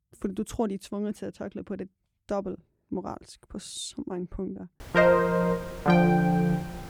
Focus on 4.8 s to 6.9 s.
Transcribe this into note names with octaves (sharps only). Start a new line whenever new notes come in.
F3 A#4 C5 D#5
D3 F3 G5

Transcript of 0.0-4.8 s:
Fordi du tror, de er tvunget til at tørklæde på det dobbelt moralsk på så mange punkter.